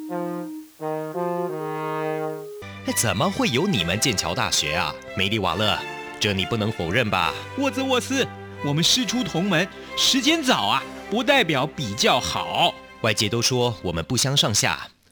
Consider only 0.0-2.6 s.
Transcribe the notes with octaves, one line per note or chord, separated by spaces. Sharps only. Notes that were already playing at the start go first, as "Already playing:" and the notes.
Already playing: D#4
F3
D#3
F3 F#4
F#4
D#3
G#4
G#4